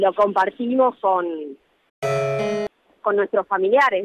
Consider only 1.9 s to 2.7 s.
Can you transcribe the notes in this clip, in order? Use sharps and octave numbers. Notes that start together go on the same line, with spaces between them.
C#3 E5
G#3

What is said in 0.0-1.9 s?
lo compartimos con,